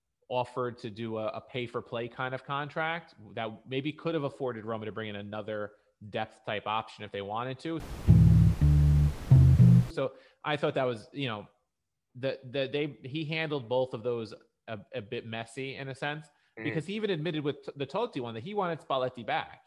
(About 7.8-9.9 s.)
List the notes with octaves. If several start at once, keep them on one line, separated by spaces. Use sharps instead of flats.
C#2 G#2 B2 E3
D2
E2 C3
B2 F3